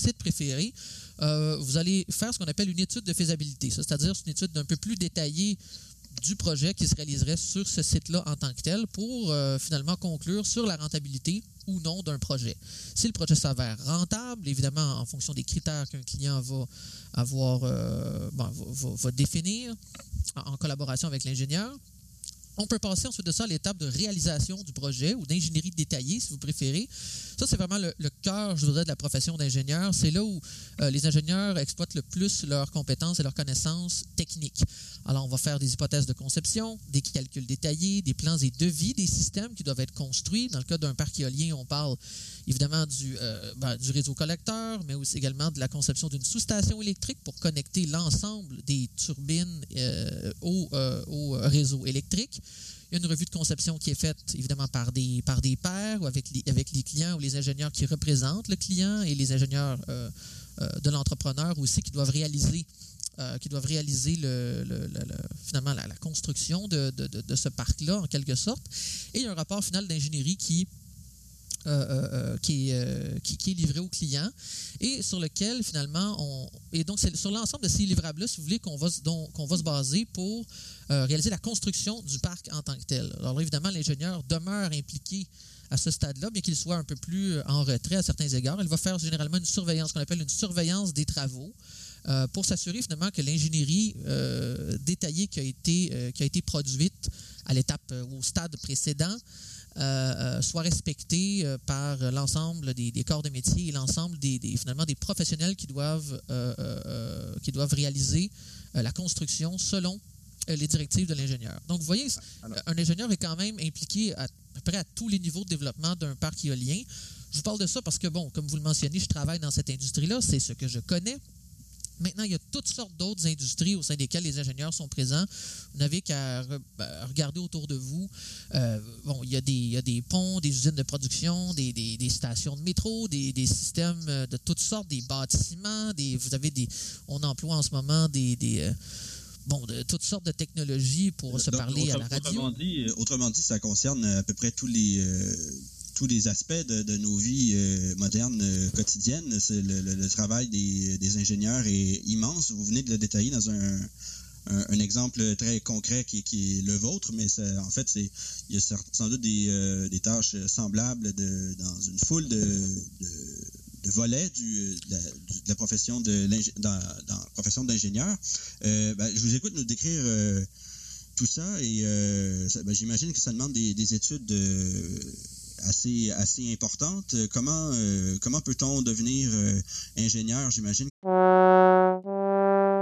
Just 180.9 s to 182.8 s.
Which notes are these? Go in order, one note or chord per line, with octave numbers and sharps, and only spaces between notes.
F#3
G3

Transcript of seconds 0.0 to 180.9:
site préféré, vous allez faire ce qu'on appelle une étude de faisabilité. C'est-à-dire une étude un peu plus détaillée du projet qui se réaliserait sur ce site-là en tant que tel pour euh, finalement conclure sur la rentabilité ou non d'un projet. Si le projet s'avère rentable, évidemment, en fonction des critères qu'un client va avoir, euh, va, définir en collaboration avec l'ingénieur, on peut passer ensuite de ça à l'étape de réalisation du projet ou d'ingénierie détaillée, si vous préférez. Ça, c'est vraiment le, cœur, je voudrais, de la profession d'ingénieur. C'est là où euh, les ingénieurs exploitent le plus leurs compétences et leurs connaissances techniques. Alors, on va faire des hypothèses de conception, des calculs détaillés, des plans et devis des systèmes qui doivent être construits. Dans le cas d'un parc éolien, on parle évidemment du, euh, ben, réseau collecteur, mais aussi également de la conception d'une sous-station électrique pour connecter l'ensemble des turbines euh, au réseau électrique. Il y a une revue de conception qui est faite évidemment par des, pairs ou avec les, clients ou les ingénieurs qui représentent le client et les ingénieurs euh, euh, de l'entrepreneur aussi qui doivent réaliser, euh, finalement la, construction de, de ce parc-là en quelque sorte. Et il y a un rapport final d'ingénierie qui euh, euh, euh, qui, est, livré au client et sur lequel finalement on et donc c'est sur l'ensemble de ces livrables-là, si vous voulez, qu'on va, qu'on va se baser pour réaliser la construction du parc en tant que tel. Alors là, évidemment, l'ingénieur demeure impliqué à ce stade-là, bien qu'il soit un peu plus en retrait à certains égards. Il va faire généralement une surveillance, qu'on appelle une surveillance des travaux. pour s'assurer finalement que l'ingénierie détaillée qui a été, qui a été produite à l'étape, au stade précédent, euh, euh, soit respecté euh, par l'ensemble des, corps de métier et l'ensemble des, finalement des professionnels qui doivent, qui doivent réaliser la construction selon les directives de l'ingénieur. Donc, vous voyez, un ingénieur est quand même impliqué à, peu près à tous les niveaux de développement d'un parc éolien. Je vous parle de ça parce que, bon, comme vous le mentionnez, je travaille dans cette industrie-là, c'est ce que je connais. Maintenant, il y a toutes sortes d'autres industries au sein desquelles les ingénieurs sont présents. Vous n'avez qu'à ben, regarder autour de vous. Euh, bon, il y, a des, il y, a des, ponts, des usines de production, des, des, des stations de métro, des, systèmes euh, de toutes sortes, des bâtiments. Des, vous avez des, on emploie en ce moment des, euh, bon, de toutes sortes de technologies pour se Donc, parler à la autrement radio. dit, euh, autrement dit, ça concerne à peu près tous les euh, tous les aspects de, nos vies euh, modernes euh, quotidiennes. Le, le- travail des, ingénieurs est immense. Vous venez de le détailler dans un, exemple très concret qui, est le vôtre, mais en fait, c'est il y a sans doute des, euh, tâches semblables dans une foule de, de, de volets du, de, la, profession d'ingénieur. Ben, je vous écoute nous décrire tout ça et ben, j'imagine que ça demande des, des études assez assez importantes. Euh, Comment euh, comment peut-on devenir euh, ingénieur? J'imagine